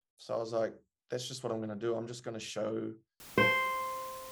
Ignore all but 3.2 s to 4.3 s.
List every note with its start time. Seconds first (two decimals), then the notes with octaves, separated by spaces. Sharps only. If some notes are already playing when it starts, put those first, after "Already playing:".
3.38 C5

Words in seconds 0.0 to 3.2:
So I was like, that's just what I'm going to do. I'm just going to show